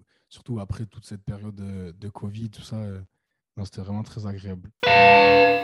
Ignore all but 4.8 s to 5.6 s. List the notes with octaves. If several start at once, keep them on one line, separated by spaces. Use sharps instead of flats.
B4 F5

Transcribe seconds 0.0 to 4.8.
surtout après toute cette période de, de Covid, tout ça, euh, non, c'était vraiment très agréable.